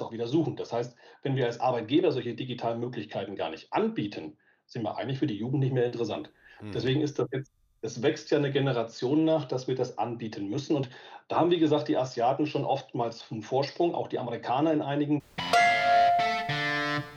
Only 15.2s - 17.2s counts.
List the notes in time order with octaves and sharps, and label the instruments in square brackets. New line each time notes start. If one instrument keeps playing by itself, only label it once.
[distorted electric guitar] F2 B5
[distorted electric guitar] C#5 E5 [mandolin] F5
[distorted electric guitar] A4 E5
D3